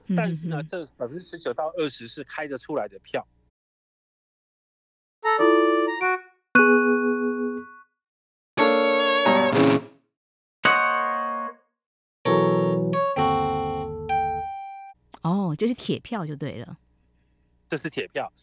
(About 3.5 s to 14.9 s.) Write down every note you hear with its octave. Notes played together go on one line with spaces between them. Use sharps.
A4 A#5
E4 F4 A4 D5
A#5
F#4 D7
B3 G#4 C#6 F#6 D#7
A#3 D4 A4 C#5
G2 B2 A#5
A#2 C#3 E3 C4 C#4
A#3 C5 C#5 D#5 F#5
B2 E3 F#3 A4 A#4 C#5
C#5
G1 D#2 C4 F#4 A4
G5